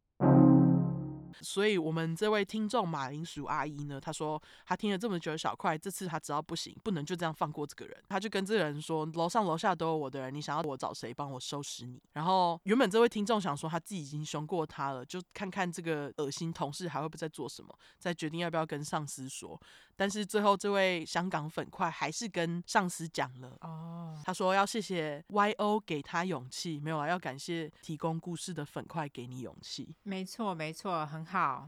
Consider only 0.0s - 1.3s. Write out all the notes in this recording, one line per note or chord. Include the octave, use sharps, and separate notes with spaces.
C#2 C#3 F3 C4 D#4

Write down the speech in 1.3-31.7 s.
所以，我们这位听众马铃薯阿姨呢，她说她听了这么久的小块，这次她知道不行，不能就这样放过这个人。她就跟这个人说：“楼上楼下都有我的人，你想要我找谁帮我收拾你？”然后，原本这位听众想说，他自己已经凶过他了，就看看这个恶心同事还会不会再做什么，再决定要不要跟上司说。但是最后，这位香港粉块还是跟上司讲了。哦，他说要谢谢 YO 给他勇气。没有啊，要感谢提供故事的粉块给你勇气。没错，没错，很好。